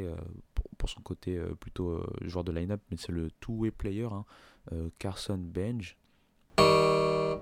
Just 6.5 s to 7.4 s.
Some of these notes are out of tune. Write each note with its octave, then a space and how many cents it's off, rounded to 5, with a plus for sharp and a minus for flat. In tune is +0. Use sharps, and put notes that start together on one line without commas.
D#3 +20 G3 +0 C#6 +0